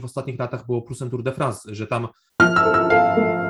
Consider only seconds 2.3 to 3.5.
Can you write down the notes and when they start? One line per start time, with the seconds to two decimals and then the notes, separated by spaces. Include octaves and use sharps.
2.40 F3 F6
2.56 E6
2.66 A4
2.74 E6
2.90 A4 F5
3.16 A3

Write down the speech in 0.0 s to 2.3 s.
w ostatnich latach było plusem Tour de France, że tam